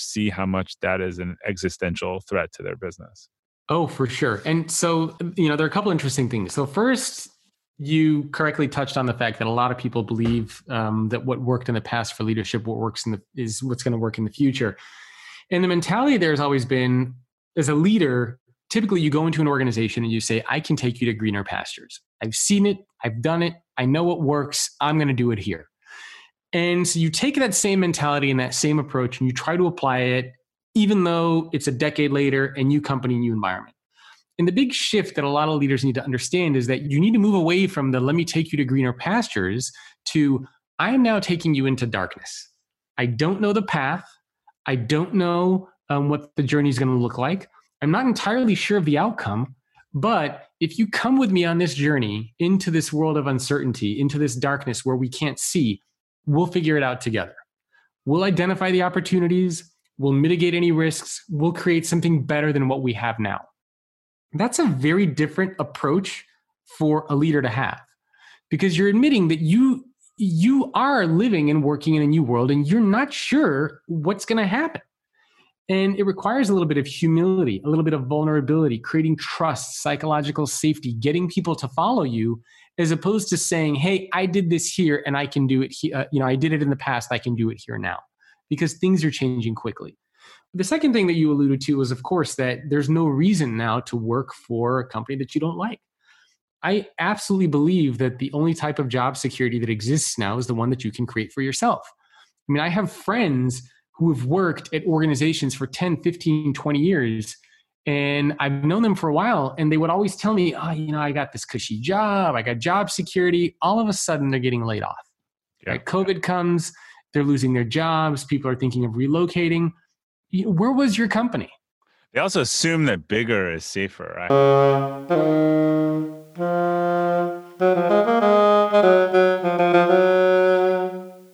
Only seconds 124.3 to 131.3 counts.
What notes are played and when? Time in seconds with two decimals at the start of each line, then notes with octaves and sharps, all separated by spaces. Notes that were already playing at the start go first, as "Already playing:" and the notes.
Already playing: C#3
125.10 F3
125.15 D#3
126.38 F3
127.61 F#3
127.76 F3
127.90 G#3
128.06 A#3
128.21 G#3
128.73 G#3
128.83 F#3
129.13 F#3
129.43 F3
129.59 F3
129.73 F3
129.89 F#3